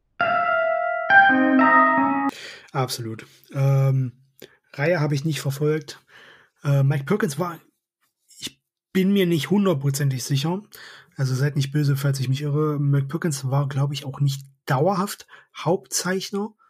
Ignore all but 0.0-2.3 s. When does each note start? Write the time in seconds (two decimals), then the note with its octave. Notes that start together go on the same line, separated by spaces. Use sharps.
0.21 E5 F5
1.10 G5
1.29 C4 D#4
1.59 E5 A#5 D#6
1.98 C#4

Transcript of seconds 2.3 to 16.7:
Absolut. Ähm, Reihe habe ich nicht verfolgt. Äh, Mike Perkins war, ich bin mir nicht hundertprozentig sicher. Also seid nicht böse, falls ich mich irre. Mike Perkins war, glaube ich, auch nicht dauerhaft Hauptzeichner